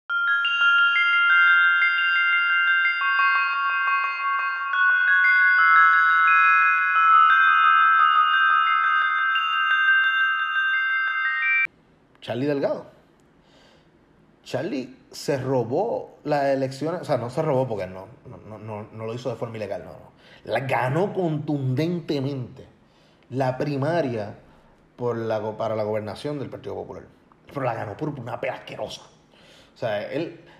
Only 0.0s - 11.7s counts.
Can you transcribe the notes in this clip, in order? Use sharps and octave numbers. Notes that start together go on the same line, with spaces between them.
F6
G#6
F7
F6
F7
C7
C7
G6
G6
G6
C7
F7
C7
C7
G6
G6
C7
C#6
C#6
C#6
C#6
C#6
C#6
C#6
C#6
C#6
C#6
F#6
C#6
G#6
C7
G#6
E6
G#6
G#6
G#6
D#7
D#7
G#6
D#7
E6
D#6
G6
D#6
D#6
D#6
D#6
D#6
G6
D#6
C7
G6
G6
G6
F7
F7
G6
G6
G6
G6
G6
G6
C7
C7
G6
A#6
D7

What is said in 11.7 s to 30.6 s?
Charlie Delgado. Charlie se robó las elecciones, o sea, no se robó porque no, no, lo hizo de forma ilegal, no, no. La ganó contundentemente la primaria por la, para la gobernación del Partido Popular. Pero la ganó por una pera asquerosa. O sea, él,